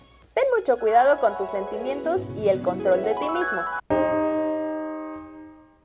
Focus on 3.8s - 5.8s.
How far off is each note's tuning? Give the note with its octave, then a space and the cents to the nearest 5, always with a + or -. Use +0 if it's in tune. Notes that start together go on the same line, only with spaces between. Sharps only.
D#4 +0 G4 +35 C5 +35